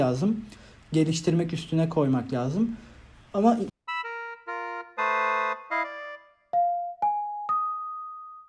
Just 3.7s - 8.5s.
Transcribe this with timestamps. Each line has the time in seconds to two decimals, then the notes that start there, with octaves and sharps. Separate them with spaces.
3.88 B5 E6
4.04 A#4
4.47 F4 A#4
4.98 A3 B4 C5 A5 D#6
5.71 E4 D#5 F5
5.84 D5
6.53 F5
7.02 G#5
7.49 D#6